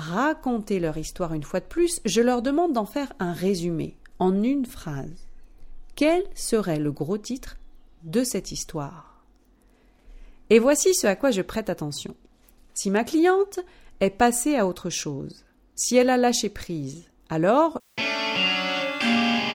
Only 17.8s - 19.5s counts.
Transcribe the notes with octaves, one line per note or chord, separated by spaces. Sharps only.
A3 C#4 D4
F#3
G#3 A#3 G4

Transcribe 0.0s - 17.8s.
raconter leur histoire une fois de plus, je leur demande d'en faire un résumé, en une phrase. Quel serait le gros titre de cette histoire? Et voici ce à quoi je prête attention. Si ma cliente est passée à autre chose, si elle a lâché prise, alors